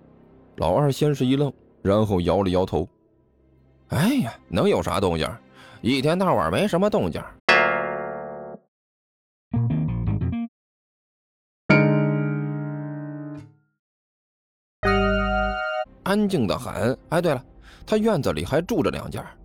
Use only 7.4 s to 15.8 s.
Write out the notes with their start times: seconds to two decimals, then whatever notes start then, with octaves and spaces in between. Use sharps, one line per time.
7.49 D2 F#3 A#3 F4 E5
9.54 A#2 A#3
9.70 D#3 A#3 C4
9.87 A#1 F3
10.06 G#1 G#2 G3
10.21 F2 B2
10.32 A#3
11.69 D3 G#3 D#4 F6 C#7 D7
14.83 G#1 G3 D#5 F#5 D#6 F6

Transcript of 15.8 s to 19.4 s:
安静的很。哎，对了，他院子里还住着两家，